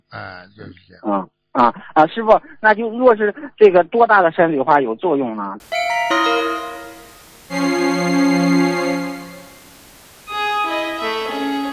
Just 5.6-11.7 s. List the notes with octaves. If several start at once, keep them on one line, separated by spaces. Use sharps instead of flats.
E5 F5 C#7 D7
A#5 B6
E4 C#5 C6 D#6 F6 A#6
A#4 F5 D#6
F3 C#4 C7
G#4 D#6
E4 D#5
A3 E5
C#4 G#4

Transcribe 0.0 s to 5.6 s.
哎，就是这样。嗯啊啊，师傅，那就若是这个多大的山水画有作用呢？